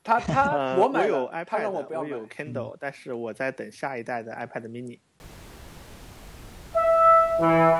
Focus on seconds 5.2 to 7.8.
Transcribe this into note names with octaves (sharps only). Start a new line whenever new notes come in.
E5
E3